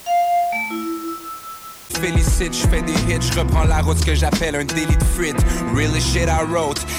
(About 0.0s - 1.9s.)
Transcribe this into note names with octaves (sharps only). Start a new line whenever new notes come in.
F5
A3
E4
E6